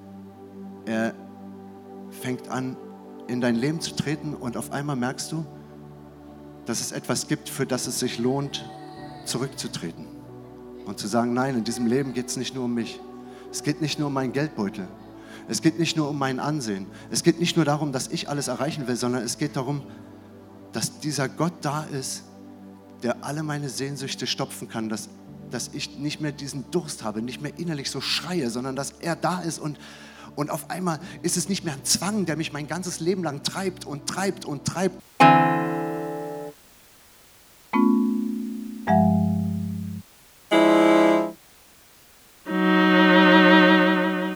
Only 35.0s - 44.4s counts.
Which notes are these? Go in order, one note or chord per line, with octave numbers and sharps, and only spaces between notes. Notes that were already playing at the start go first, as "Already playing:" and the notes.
D3 E3 C4 G#5
A3 B3 C#4 F4
G2 F3 G#3 E5 F#5
F3 G#3 D4 E4
F#3 D#4